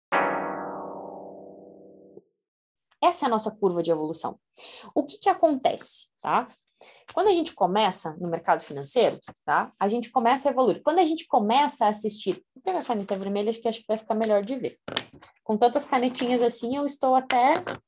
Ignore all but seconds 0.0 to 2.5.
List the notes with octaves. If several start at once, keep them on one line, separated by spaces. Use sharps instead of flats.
E2 G2 D#3 F#3 G3 C#4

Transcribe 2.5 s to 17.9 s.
Essa é a nossa curva de evolução. O que que acontece, tá? Quando a gente começa no mercado financeiro, tá? A gente começa a evoluir. Quando a gente começa a assistir, vou pegar a caneta vermelha que acho que vai ficar melhor de ver. Com tantas canetinhas assim, eu estou até